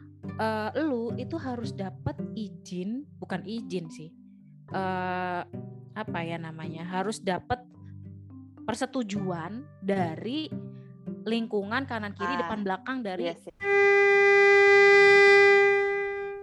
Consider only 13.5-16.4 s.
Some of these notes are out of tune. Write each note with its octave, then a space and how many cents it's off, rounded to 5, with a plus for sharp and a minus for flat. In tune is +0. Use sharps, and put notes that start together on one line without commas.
G4 +35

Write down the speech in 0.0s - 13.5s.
uh, lu itu harus dapat izin bukan izin sih uh, apa ya namanya harus dapat persetujuan dari lingkungan kanan kiri ah, depan belakang dari yes, yes.